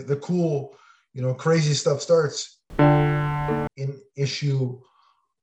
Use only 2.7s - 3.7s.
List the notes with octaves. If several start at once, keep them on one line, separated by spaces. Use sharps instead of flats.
D3 F4 A4 D5 G5
A#3 D#4 A4